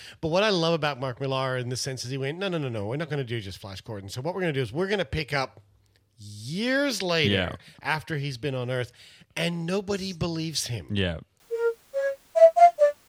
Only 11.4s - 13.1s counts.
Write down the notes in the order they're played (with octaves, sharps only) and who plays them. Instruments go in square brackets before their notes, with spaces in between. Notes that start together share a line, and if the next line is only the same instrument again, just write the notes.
[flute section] A#4
C#5
E5
F5
D5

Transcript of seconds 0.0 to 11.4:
But what I love about Mark Millar in the sense is he went, no, no, no, no, we're not going to do just Flash Gordon. So what we're going to do is we're going to pick up years later Yeah. after he's been on Earth, and nobody believes him Yeah.